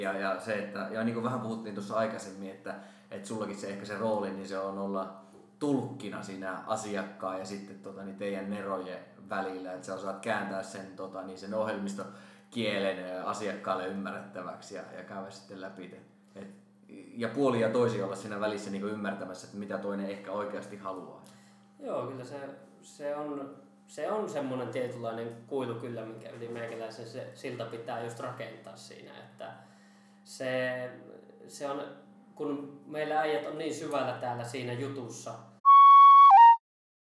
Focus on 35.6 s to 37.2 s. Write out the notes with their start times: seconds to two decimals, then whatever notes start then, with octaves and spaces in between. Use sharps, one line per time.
35.66 C#6
36.31 G5
36.37 A#5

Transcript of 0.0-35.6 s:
Ja, ja, se, että, ja niin kuin vähän puhuttiin tuossa aikaisemmin, että, että sullakin se ehkä se rooli, niin se on olla tulkkina siinä asiakkaan ja sitten tota, niin teidän nerojen välillä, että sä osaat kääntää sen, tota, niin sen ohjelmistokielen asiakkaalle ymmärrettäväksi ja, ja käydä sitten läpi. Et, ja puoli ja toisi olla siinä välissä niin ymmärtämässä, että mitä toinen ehkä oikeasti haluaa. Joo, kyllä se, se on, se on semmoinen tietynlainen kuilu kyllä, minkä yli meikäläisen se silta pitää just rakentaa siinä, että se, se on, kun meillä äijät on niin syvällä täällä siinä jutussa,